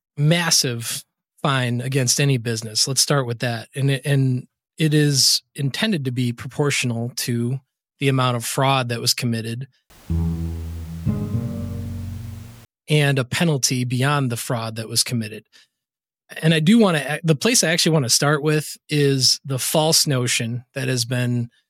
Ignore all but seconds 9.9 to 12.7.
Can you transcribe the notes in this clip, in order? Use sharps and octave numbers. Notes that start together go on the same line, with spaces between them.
E2
G#1 D3 D#3 G#3
F#1 A#2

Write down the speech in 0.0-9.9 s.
massive fine against any business. Let's start with that. And it, and it is intended to be proportional to the amount of fraud that was committed